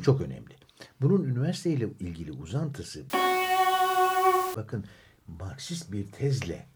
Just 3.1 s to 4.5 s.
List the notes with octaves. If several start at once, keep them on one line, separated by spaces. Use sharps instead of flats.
F#4